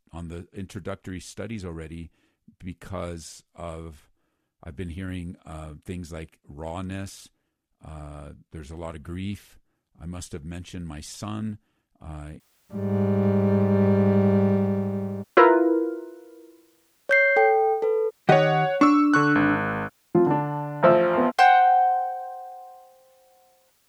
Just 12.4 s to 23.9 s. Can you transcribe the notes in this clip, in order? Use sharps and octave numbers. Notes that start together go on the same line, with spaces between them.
G#2 G3
E4 F4 A#4 B4
C#5 G6 C7
A4 G5
A4 B4
D#3 G4 C#5 D#5 F#5
D4 C#6 E6
D3 C#6 F#6
G#1
F3 C4 F4
D3 D4
A1 F3 E6
B3 C6
C5 F#5 G5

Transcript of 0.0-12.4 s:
on the introductory studies already because of I've been hearing uh, things like rawness. Uh, there's a lot of grief. I must have mentioned my son uh,